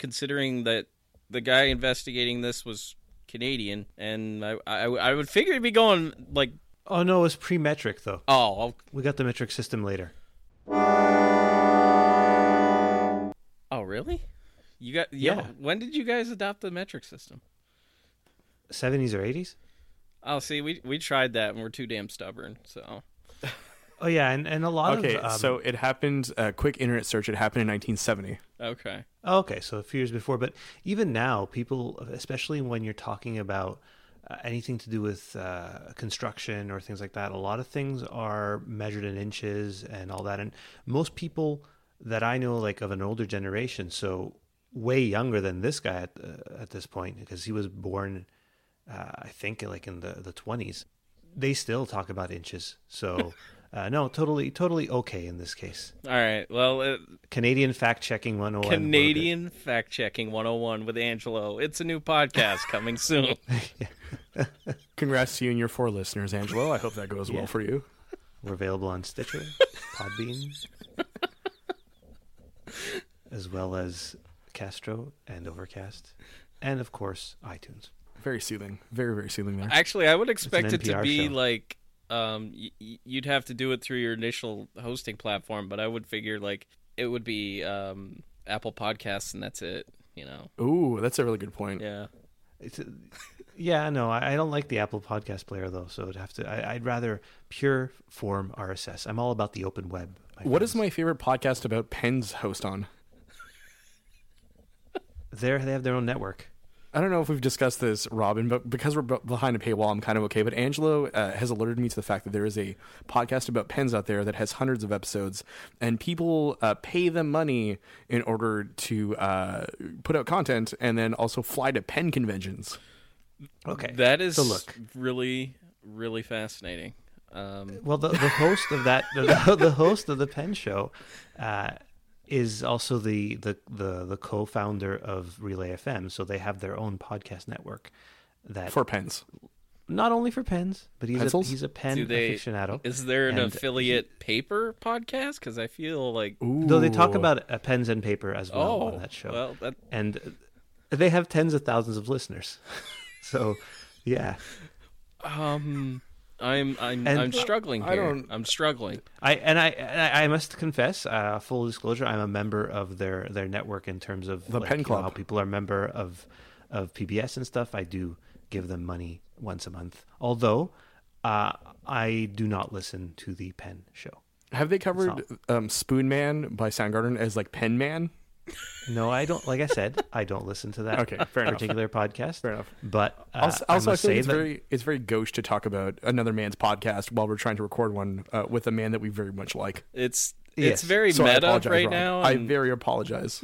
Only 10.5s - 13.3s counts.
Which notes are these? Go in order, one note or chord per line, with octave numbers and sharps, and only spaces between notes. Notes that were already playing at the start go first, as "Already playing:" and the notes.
G2 E3 G#3 B3 D4 F#4